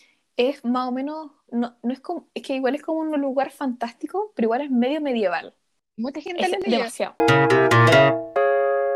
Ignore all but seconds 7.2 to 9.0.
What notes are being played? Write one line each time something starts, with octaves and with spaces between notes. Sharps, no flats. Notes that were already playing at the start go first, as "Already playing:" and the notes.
Already playing: E4 A#4 F5 G#5
C#3
C3
A#2
E3
C#3
G#4 C#5 F5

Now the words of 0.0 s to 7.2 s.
es más o menos, no, no es como, es que igual es como un lugar fantástico, pero igual es medio medieval. Mucha gente Es demasiado.